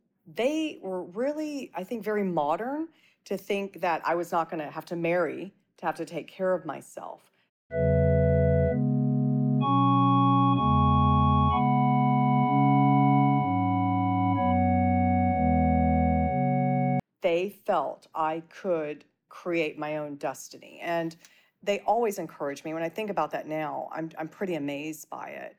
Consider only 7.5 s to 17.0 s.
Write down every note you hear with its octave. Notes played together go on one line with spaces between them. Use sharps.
E2 C#3 F#3 B4 E5
C#3 G#3 B3
B2 F#3 C#4 G#5 C#6
E2 C#3 G#3 B3 G#5 C#6
C#3 G#3 B3 F#5 B5
C#3 G#3 C#4
G#2 F#3 C#4
F#2 F#3 B3 C#5 F#5
E2 E3 G#3 B3
C#3 F#3 B3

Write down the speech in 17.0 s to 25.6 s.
They felt I could create my own destiny. And they always encourage me. When I think about that now, I'm, I'm pretty amazed by it.